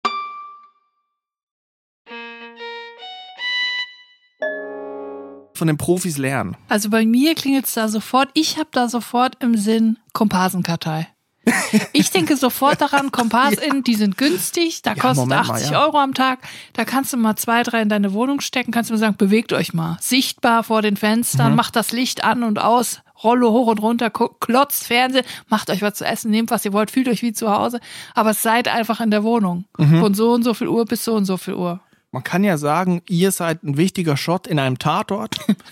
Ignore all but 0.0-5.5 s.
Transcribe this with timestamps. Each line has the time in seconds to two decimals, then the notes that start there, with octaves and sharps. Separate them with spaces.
0.05 D6
2.07 A#3
2.57 A#4
2.99 F#5
3.37 B5
4.42 G2 C#4 G#4 D#5